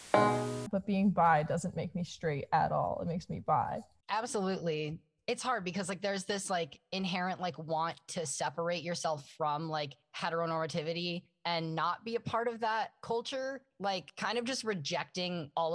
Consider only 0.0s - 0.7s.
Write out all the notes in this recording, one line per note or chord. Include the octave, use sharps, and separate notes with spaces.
B2 G#3 B3 D#4 G#4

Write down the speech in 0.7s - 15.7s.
But being bi doesn't make me straight at all. It makes me bi. Absolutely. It's hard because like there's this like inherent like want to separate yourself from like heteronormativity and not be a part of that culture, like kind of just rejecting all